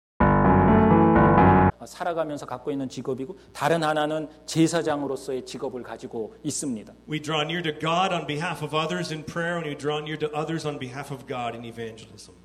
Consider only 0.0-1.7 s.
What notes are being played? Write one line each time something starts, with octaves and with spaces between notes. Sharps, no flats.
G1
F#2
A3
E3
G1
F#2